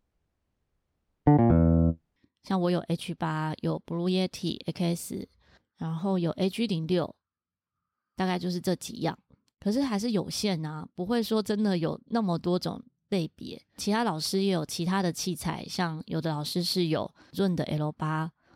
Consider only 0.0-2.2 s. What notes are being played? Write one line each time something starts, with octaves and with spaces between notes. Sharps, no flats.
D3
A#2
E2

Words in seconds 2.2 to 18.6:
像我有 H 八，有 Blue Yeti X，然后有 AG 零六，大概就是这几样。可是还是有限啊，不会说真的有那么多种类别。其他老师也有其他的器材，像有的老师是有润的 L 八，